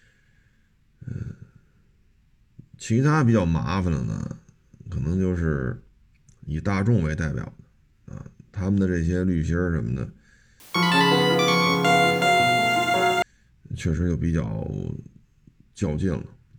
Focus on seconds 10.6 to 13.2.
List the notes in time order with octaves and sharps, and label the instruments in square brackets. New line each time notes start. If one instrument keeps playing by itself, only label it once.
[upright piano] F3 [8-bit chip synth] C#6
[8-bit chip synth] B5
[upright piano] C#3 [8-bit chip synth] A5
[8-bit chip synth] B5
[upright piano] B3
F4
[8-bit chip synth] D6
[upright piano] F3 [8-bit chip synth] C#6
[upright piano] C#3
[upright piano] B3 [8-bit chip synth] F5
[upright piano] F4
[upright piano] F#3 [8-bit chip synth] F5
[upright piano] B2
A3
F4
F#3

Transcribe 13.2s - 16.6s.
确实就比较较劲了